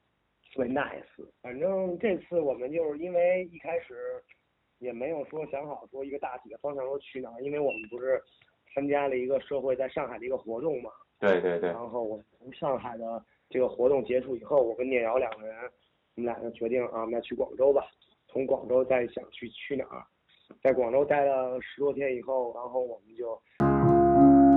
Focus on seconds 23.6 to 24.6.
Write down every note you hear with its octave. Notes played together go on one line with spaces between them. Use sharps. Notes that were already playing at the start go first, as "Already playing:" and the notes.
Already playing: C#2 G#3
C#2
C#3